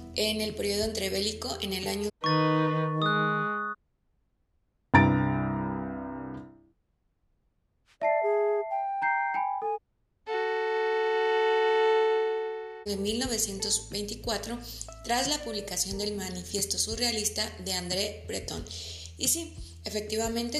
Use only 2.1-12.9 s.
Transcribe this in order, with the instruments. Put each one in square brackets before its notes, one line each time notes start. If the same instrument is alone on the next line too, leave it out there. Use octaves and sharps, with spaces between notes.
[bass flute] D#3 [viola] D#4 B4 [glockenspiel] C#6 A6
[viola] G#3 [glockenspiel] D#6 F#6
[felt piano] C2 G2 A#5 A6 D7
[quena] D5 [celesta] E5 A5 C7
[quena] G#4
G5
[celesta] A#5 G6 C7
G5 G#5 B5
[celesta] A4 [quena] G#5
[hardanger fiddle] F#4 A4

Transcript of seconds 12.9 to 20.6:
de 1924 tras la publicación del manifiesto surrealista de André Breton. Y sí, efectivamente